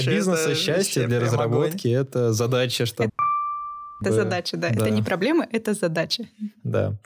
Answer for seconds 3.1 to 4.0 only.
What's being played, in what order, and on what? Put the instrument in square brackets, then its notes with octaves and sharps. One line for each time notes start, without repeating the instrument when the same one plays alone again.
[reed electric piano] D6